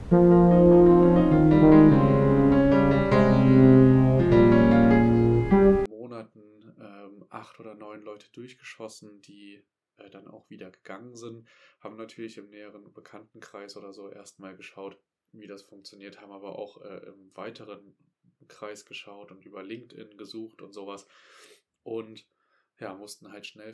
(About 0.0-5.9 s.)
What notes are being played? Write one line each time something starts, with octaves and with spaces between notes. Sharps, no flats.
F3 A#3
A#3
D#4
D#4
C4
C#4
D#4
D#3 F4
G3
D#3
G#3
C#3 C4
C#4
G3
G3
C3 G#3
F3
A#2 G3
C#4
F4
G#4
G3 G4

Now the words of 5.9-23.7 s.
Monaten ähm, acht oder neun Leute durchgeschossen, die äh, dann auch wieder gegangen sind, haben natürlich im näheren Bekanntenkreis oder so erstmal geschaut, wie das funktioniert, haben aber auch äh, im weiteren Kreis geschaut und über LinkedIn gesucht und sowas. Und ja, mussten halt schnell